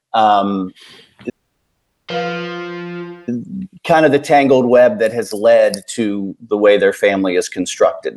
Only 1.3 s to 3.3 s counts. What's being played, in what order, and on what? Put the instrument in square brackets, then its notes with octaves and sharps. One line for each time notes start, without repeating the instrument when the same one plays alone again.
[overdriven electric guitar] F3 [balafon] B4 F5